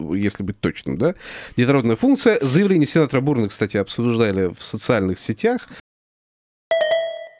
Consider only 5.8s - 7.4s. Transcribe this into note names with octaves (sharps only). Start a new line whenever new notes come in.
E5
D#5
E5